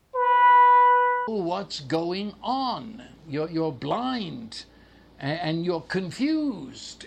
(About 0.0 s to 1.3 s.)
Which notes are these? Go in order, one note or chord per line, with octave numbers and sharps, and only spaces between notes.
B4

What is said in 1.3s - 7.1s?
what's going on. You're, you're blind and you're confused,